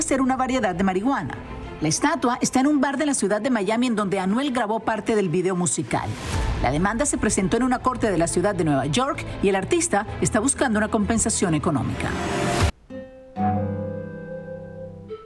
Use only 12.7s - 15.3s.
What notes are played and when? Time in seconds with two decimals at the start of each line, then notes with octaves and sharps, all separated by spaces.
12.90 C4
13.36 G2 E3 G#3 F#5
13.55 C5
15.09 A4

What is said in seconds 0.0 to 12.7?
ser una variedad de marihuana. La estatua está en un bar de la ciudad de Miami en donde Anuel grabó parte del video musical. La demanda se presentó en una corte de la ciudad de Nueva York y el artista está buscando una compensación económica.